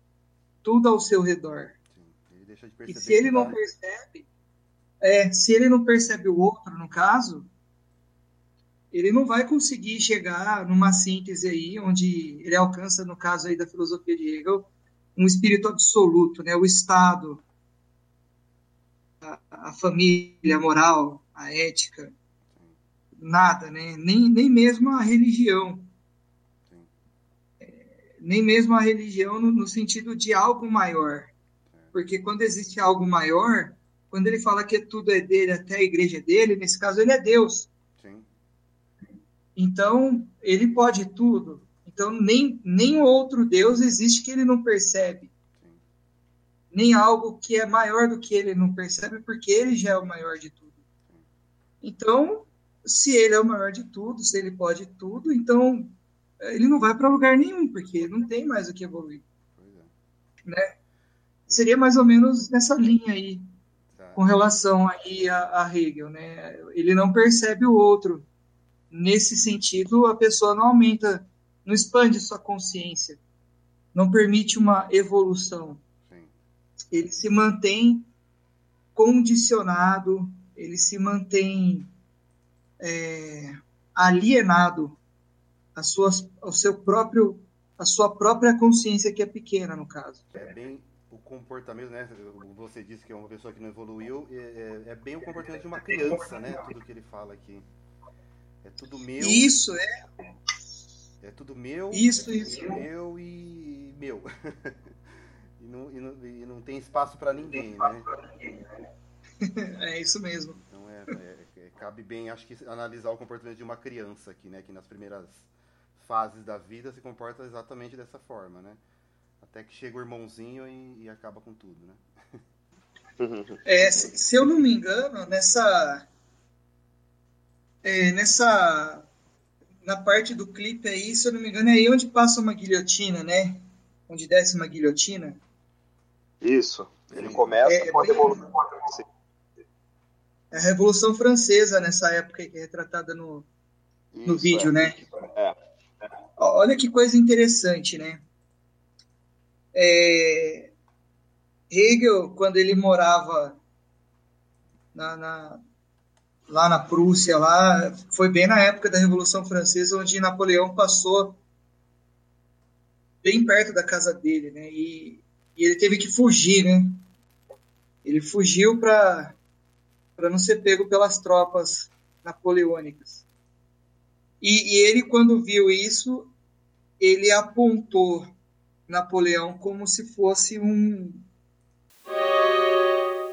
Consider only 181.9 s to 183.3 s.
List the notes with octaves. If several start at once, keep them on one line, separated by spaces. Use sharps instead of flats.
F#4 G4 C#5 D#5